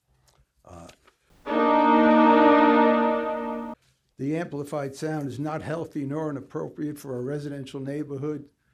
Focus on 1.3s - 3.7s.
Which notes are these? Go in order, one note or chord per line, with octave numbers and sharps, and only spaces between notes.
A#3 D4 D#4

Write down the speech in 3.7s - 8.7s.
the amplified sound is not healthy nor inappropriate for a residential neighborhood.